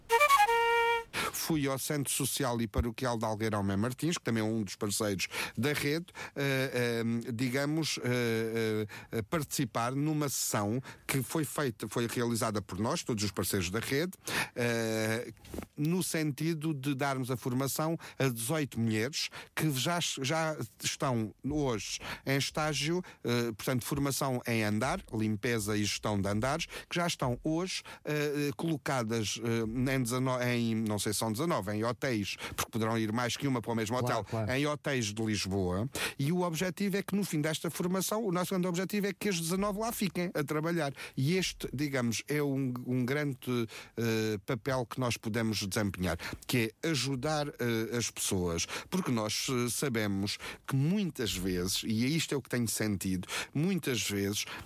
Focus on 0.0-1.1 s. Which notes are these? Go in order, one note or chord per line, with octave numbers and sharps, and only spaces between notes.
A#4
D5
C#6
G#5
A#4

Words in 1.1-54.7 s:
fui ao Centro Social e Paroquial de Algueirão Mem Martins, que também é um dos parceiros da rede, eh, eh, digamos, eh, participar numa sessão que foi feita, foi realizada por nós, todos os parceiros da rede, no sentido de darmos a formação a 18 mulheres que já, já estão hoje em estágio, portanto, formação em andar, limpeza e gestão de andares, que já estão hoje eh, colocadas eh, em, 19, em, não sei se são 19, em hotéis, porque poderão ir mais que uma para o mesmo Claro, hotel, claro. em hotéis de Lisboa, e o objetivo é que no fim desta formação, o nosso grande objetivo é que as 19 lá fiquem a trabalhar. E este, digamos, é um, um grande eh, papel que nós podemos desempenhar, que é ajudar eh, as pessoas, porque nós eh, sabemos que muitas vezes, e isto é o que tenho sentido, muitas vezes,